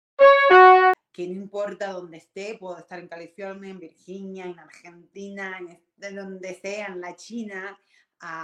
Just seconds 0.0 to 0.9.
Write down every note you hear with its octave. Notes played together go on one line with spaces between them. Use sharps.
C#5
F#4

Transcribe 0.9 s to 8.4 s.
que no importa dónde esté, puedo estar en California, en Virginia, en Argentina, en donde sea, en la China,